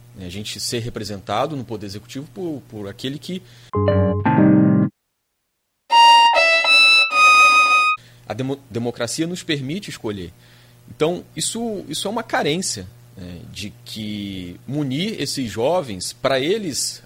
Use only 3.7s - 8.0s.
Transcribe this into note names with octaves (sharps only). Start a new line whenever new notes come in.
G2 G#4 C6
F#2 C3 D5
A2 C3 D#3 A5
G3 D#4
A#5
E5
E6
D#6